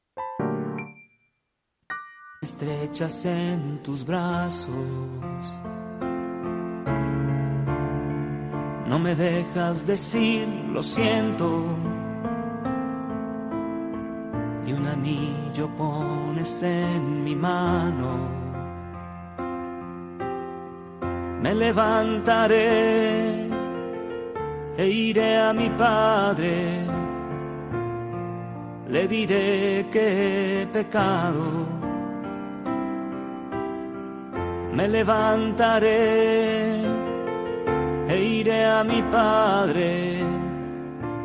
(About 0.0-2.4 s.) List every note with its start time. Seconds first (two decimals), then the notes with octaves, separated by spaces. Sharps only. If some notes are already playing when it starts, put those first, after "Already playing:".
0.17 C5 A5 B5
0.39 A#2 D3 F#3 A3 G4 A#4
0.78 D7
1.90 D6 F#6 A#6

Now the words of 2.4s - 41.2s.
estrechas en tus brazos. No me dejas decir lo siento y un anillo pones en mi mano. Me levantaré e iré a mi Padre, le diré que he pecado, me levantaré e iré a mi Padre,